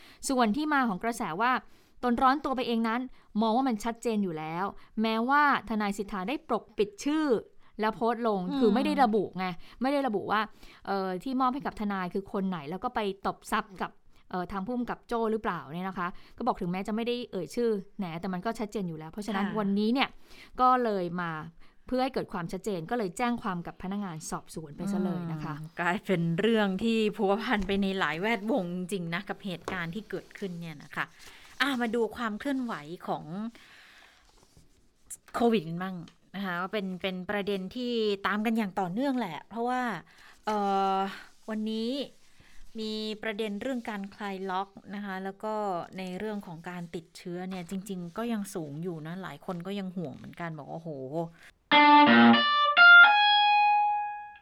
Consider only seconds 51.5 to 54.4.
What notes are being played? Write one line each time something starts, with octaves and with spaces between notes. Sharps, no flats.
D4
A#2
D5
F5
G#5